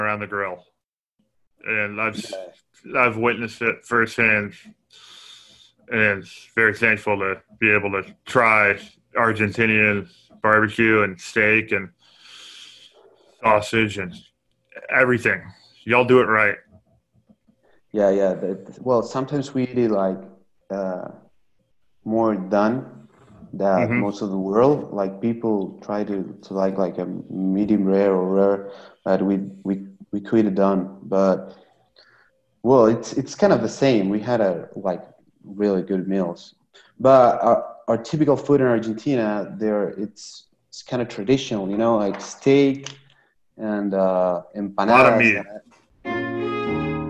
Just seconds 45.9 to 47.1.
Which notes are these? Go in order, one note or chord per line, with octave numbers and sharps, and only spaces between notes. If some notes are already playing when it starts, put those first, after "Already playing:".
A#2 A#3 C#4 F4
G#4
D#2 D#3 C#4